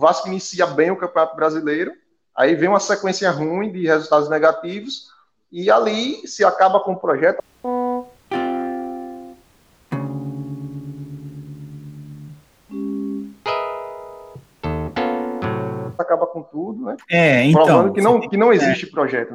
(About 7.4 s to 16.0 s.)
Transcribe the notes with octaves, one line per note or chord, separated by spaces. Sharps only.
B3
C4 F4 G4
D2 C#3
G#3 C#4 G4
G#4 A#4 B4 D#5 E5
D#2 A4
A#3 B3 C#4 F4 A4
A2 C3 F#3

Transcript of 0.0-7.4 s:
Vasco inicia bem o Campeonato Brasileiro, aí vem uma sequência ruim de resultados negativos, e ali se acaba com o projeto,